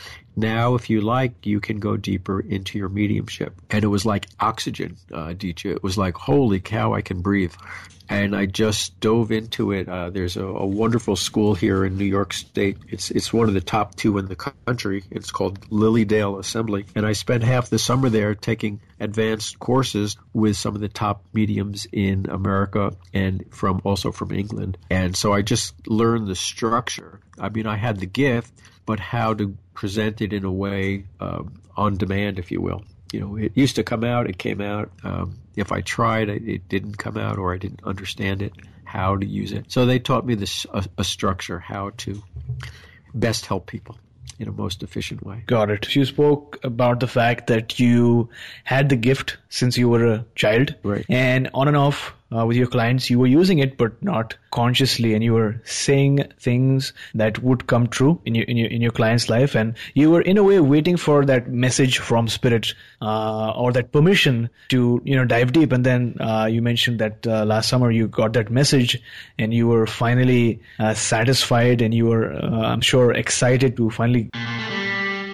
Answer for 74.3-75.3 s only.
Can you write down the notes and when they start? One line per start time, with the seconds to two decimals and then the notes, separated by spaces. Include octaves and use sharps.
74.35 A#2
74.47 A#2
74.59 A3
74.70 G3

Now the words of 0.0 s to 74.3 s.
now, if you like, you can go deeper into your mediumship. And it was like oxygen, uh, It was like, holy cow, I can breathe. And I just dove into it. Uh, there's a, a, wonderful school here in New York State. It's it's one of the top two in the country. It's called Lily Dale Assembly, and I spent half the summer there taking advanced courses with some of the top mediums in America and from also from England. And so I just learned the structure. I mean, I had the gift, but how to present it in a way um, on demand, if you will. You know, it used to come out, it came out. Um, if I tried, it didn't come out or I didn't understand it, how to use it. So they taught me this a, a structure, how to best help people in a most efficient way. Got it. You spoke about the fact that you had the gift since you were a child. Right. And on and off, uh, with your clients, you were using it, but not consciously, and you were saying things that would come true in your in your in your client's life, and you were in a way waiting for that message from spirit uh, or that permission to you know dive deep. And then uh, you mentioned that uh, last summer you got that message, and you were finally uh, satisfied, and you were uh, I'm sure excited to finally